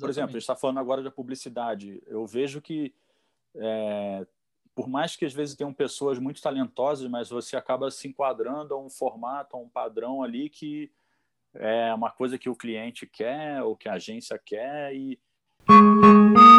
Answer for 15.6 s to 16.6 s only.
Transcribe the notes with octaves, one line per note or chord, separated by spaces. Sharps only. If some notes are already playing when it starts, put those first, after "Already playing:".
G#3 C#6
G#3 C#6
A#3 D#6